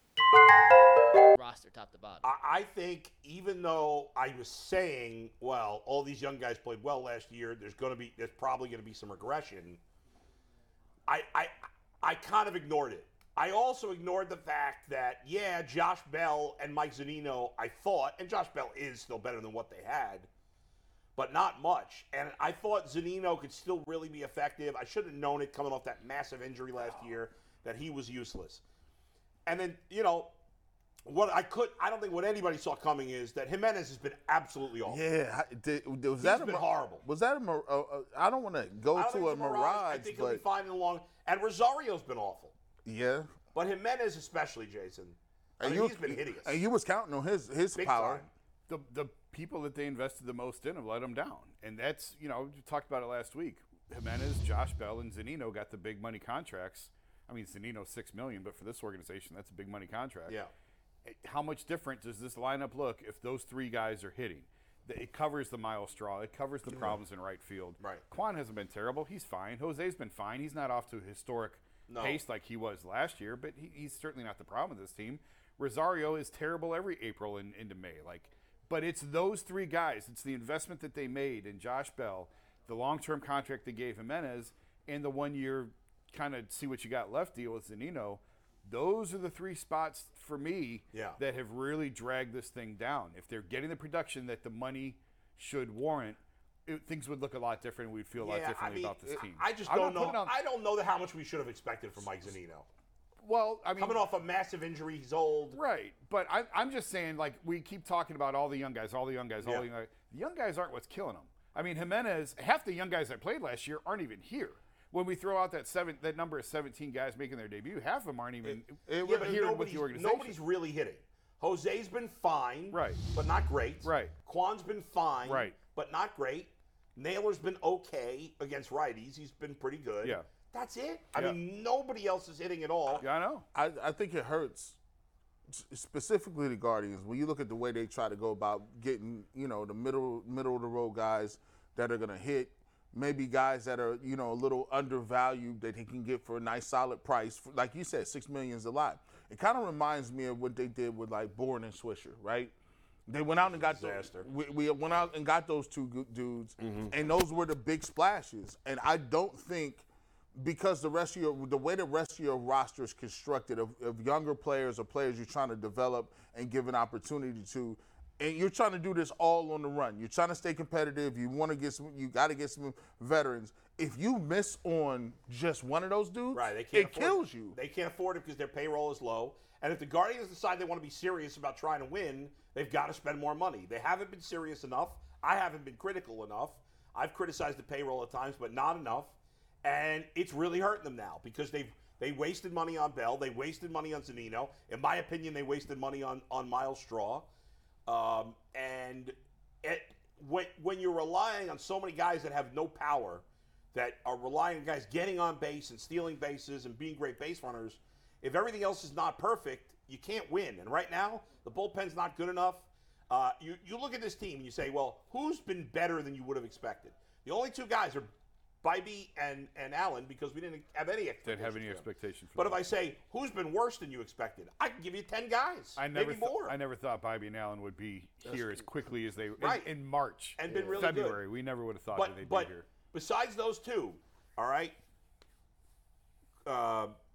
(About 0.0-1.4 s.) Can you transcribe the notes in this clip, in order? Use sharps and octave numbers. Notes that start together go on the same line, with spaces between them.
C6 B6 F#7
A4 F#5 C6 F#6 C7
G5 G#5 A#5 G#6 A#6
C5 F5 B5 E7
A#4 D5
G4 D#5 F#5 G5